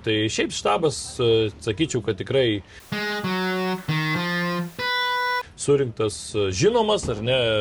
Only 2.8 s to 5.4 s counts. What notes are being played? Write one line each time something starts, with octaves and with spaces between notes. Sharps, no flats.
G#3
F#3
D#3
F3
B4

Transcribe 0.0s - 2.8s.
Tai šiaip štabas, sakyčiau, kad tikrai